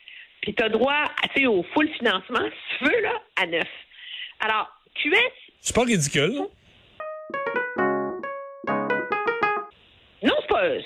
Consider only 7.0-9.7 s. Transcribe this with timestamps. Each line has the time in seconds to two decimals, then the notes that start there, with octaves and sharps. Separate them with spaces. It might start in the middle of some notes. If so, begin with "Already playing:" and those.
Already playing: D#5
7.34 C#5
7.47 A#4
7.56 B4
7.78 C#3 G#3 C#4 F#4
8.23 C#5
8.67 C#3 G#3 B3 D#4 C#5
8.90 B4
9.12 G#4
9.28 A#4
9.43 G#4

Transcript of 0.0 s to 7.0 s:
puis tu as droit à, au full financement, si tu veux, là, à neuf. Alors, QS. C'est pas ridicule.